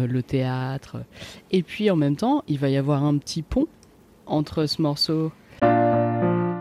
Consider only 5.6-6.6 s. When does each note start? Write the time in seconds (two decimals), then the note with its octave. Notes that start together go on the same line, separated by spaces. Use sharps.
5.62 A#2 D4 F4
5.93 A#2
6.22 F3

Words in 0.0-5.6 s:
le théâtre. Et puis en même temps, il va y avoir un petit pont entre ce morceau